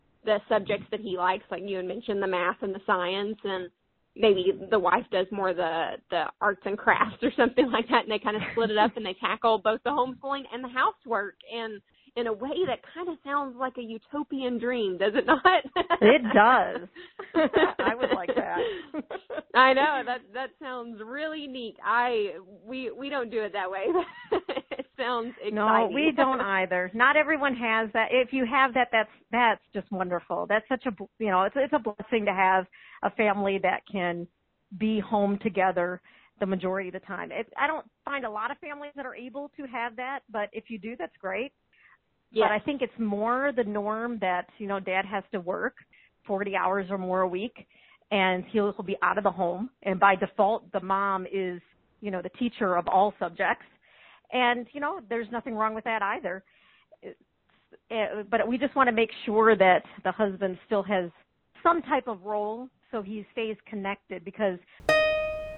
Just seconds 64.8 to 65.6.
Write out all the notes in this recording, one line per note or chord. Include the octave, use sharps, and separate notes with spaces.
D#5